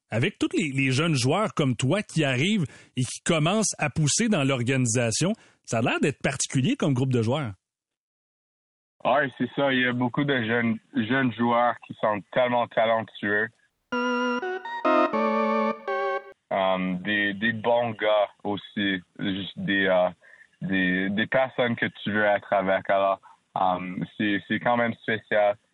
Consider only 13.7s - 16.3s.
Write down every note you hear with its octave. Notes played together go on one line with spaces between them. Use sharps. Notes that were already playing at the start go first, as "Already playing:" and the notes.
B3 F6
F#4
A#5
C4 D#4 F4 D#5 E5 A#5
A3 C#5 D5
G4 C#5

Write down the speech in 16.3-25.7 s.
Um, des, bons gars aussi. Des, uh, des, personnes que tu veux être avec. Alors, um, c'est, c'est quand même spécial